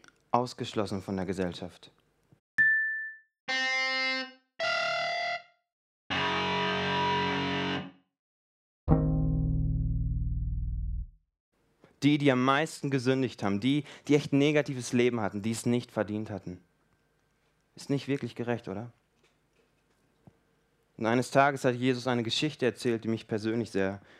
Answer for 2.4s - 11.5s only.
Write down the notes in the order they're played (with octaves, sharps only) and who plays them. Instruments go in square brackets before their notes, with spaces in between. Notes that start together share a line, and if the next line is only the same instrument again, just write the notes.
[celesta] A6
[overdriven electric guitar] C4
E5 F5
[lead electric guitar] F#2 C#3
[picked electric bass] D#1 A#1 D#3 C4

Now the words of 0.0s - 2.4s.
ausgeschlossen von der Gesellschaft.